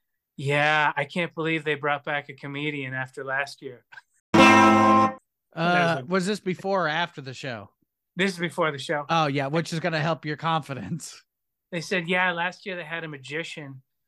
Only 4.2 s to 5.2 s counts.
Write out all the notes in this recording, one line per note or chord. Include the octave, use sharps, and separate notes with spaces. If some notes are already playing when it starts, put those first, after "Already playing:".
G#2 C4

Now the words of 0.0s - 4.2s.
"Yeah, I can't believe they brought back a comedian after last year."